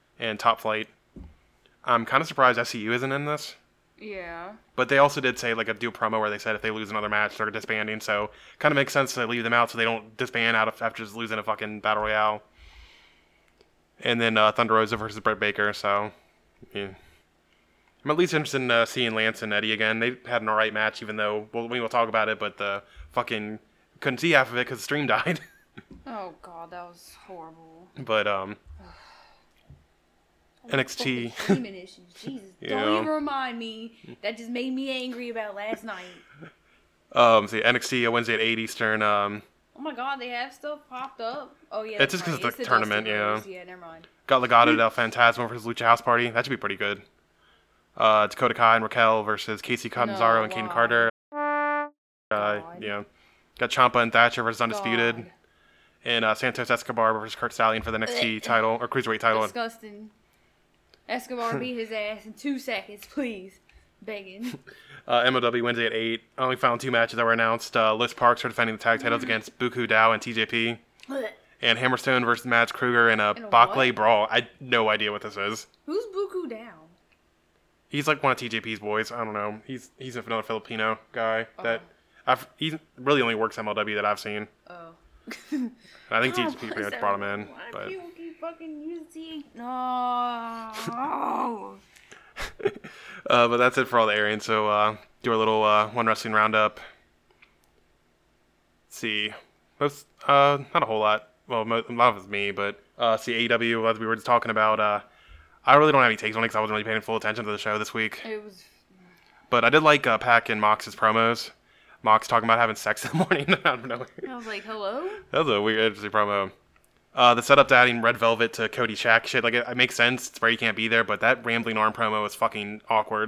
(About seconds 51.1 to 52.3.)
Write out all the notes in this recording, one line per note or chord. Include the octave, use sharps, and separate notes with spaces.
D4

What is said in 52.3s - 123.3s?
Uh, yeah. Got Ciampa and Thatcher versus Undisputed. God. And uh, Santos Escobar versus Curt Stallion for the NXT title or Cruiserweight title. Disgusting. Escobar beat his ass in two seconds, please. Begging. Uh, MLW Wednesday at 8. I only found two matches that were announced. Uh, Los Parks are defending the tag Mm. titles against Buku Dao and TJP. And Hammerstone versus Mads Kruger in a In a? Brawl. I no idea what this is. Who's Buku Dao? He's like one of TJP's boys. I don't know. He's he's another Filipino guy that I've he really only works MLW that I've seen. Oh. I think Oh, TJP pretty much brought him in. Why But people keep fucking using T? No. uh, but that's it for all the areas. So uh, do our little uh, one wrestling roundup. Let's see, most uh not a whole lot. Well, mo- a lot of it's me, but uh, see AEW as we were just talking about. Uh, I really don't have any takes on it because I wasn't really paying full attention to the show this week. it was. But I did like uh, PAC and Mox's promos. Mox talking about having sex in the morning out of nowhere. I was like, hello? That was a weird, interesting promo. Uh, the setup to adding Red Velvet to Cody Shaq shit, like it, it makes sense. It's where you can't be there, but that rambling Arn promo was fucking awkward.